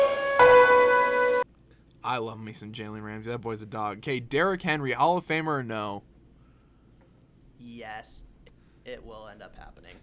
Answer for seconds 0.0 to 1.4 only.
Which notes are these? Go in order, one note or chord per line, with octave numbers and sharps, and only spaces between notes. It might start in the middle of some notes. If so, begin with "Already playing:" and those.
Already playing: C#5
B4